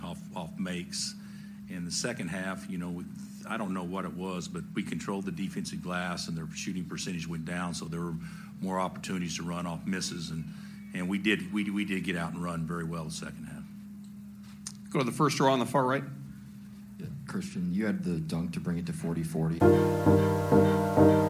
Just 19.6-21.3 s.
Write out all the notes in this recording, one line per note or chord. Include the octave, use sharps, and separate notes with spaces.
G2 D#3 F4
G2 D#3
G2 D#3
G2 D#3 D#4